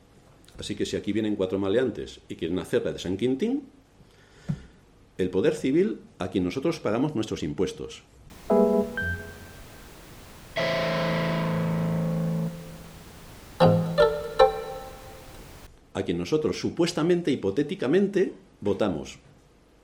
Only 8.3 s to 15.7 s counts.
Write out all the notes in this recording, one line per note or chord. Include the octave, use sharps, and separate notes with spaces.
G3 G#3 A#3 G#4 B4 E5
F2 G6
E3 A3 C5 C#5 E5
G#2 B2 E3
A4 A#4 D5
A4 C5 G5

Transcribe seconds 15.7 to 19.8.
a quien nosotros supuestamente, hipotéticamente, votamos,